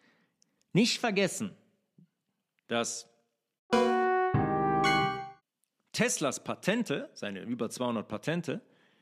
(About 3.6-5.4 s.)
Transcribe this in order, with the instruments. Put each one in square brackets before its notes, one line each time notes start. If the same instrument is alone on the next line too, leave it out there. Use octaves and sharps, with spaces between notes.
[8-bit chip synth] A#3 B4 [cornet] F#4
[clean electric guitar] C2 D#3 G#3 [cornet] G4
[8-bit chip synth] C#6 F#6 C7